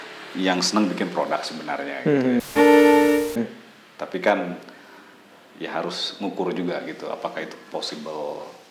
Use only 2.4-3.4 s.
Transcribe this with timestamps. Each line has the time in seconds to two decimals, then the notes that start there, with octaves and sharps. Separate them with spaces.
2.55 D4 A4 A#4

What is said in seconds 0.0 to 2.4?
yang seneng bikin produk sebenarnya gitu ya.